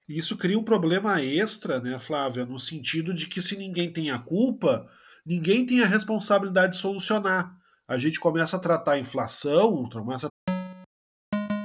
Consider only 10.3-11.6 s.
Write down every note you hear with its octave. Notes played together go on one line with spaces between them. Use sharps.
F#3
G#3
G#3